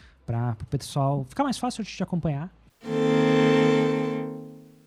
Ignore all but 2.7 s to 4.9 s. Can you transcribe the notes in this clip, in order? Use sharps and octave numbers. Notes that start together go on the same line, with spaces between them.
D#3 A#3 C4 A4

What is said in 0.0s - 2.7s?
para o pessoal ficar mais fácil de te acompanhar.